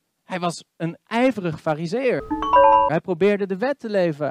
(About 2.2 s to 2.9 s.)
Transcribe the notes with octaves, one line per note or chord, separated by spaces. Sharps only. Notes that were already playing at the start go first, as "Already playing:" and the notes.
Already playing: A4
D#4
C#6
C#5 B5
A5
B5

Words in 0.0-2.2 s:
Hij was een ijverig fariseer.